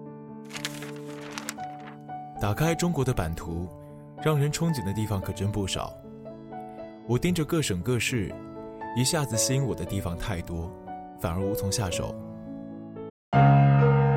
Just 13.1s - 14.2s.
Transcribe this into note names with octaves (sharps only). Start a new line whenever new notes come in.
C#2 C#3 F5
A#4